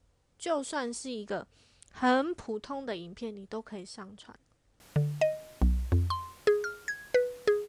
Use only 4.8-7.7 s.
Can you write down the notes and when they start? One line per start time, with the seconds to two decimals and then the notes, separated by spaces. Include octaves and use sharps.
4.96 D3
5.21 D#5
5.62 B1
5.92 F2
6.10 C6
6.47 G#4
6.64 F6
6.88 G#6
7.14 B4
7.47 G#4